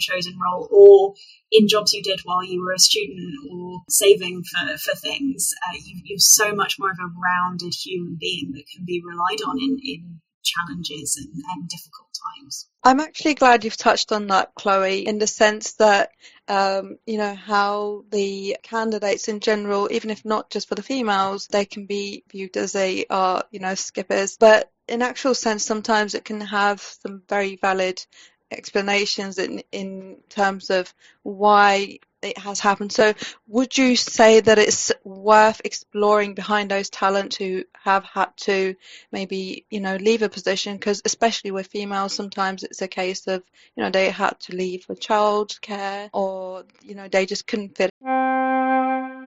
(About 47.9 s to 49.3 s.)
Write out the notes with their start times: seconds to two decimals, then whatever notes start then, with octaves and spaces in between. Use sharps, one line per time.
48.04 C4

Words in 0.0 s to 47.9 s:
chosen role, or in jobs you did while you were a student or saving for, for things. Uh, you, are so much more of a rounded human being that can be relied on in, in challenges and, and difficult times. I'm actually glad you've touched on that, Chloe, in the sense that, um, you know, how the candidates in general, even if not just for the females, they can be viewed as they are, you know, skippers. But in actual sense, sometimes it can have some very valid explanations in, in terms of why it has happened. So, would you say that it's worth exploring behind those talents who have had to maybe, you know, leave a position? Because especially with females, sometimes it's a case of, you know, they had to leave for childcare or, you know, they just couldn't fit